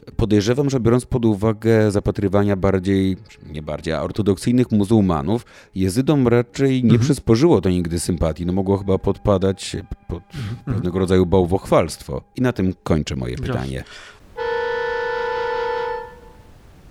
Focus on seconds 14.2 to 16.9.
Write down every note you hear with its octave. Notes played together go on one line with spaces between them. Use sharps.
A#4 B4 A5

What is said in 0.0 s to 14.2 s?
podejrzewam, że biorąc pod uwagę zapatrywania bardziej, nie bardziej, a ortodoksyjnych muzułmanów, jezydom raczej nie mhm. przysporzyło to nigdy sympatii. No mogło chyba podpadać pod mhm. pewnego rodzaju bałwochwalstwo. I na tym kończę moje pytanie.